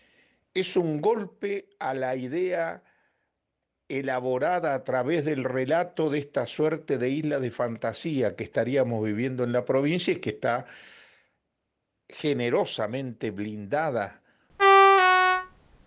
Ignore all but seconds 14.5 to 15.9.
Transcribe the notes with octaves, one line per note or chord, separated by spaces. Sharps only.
G4
F#4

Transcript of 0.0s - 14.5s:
es un golpe a la idea elaborada a través del relato de esta suerte de isla de fantasía que estaríamos viviendo en la provincia y que está generosamente blindada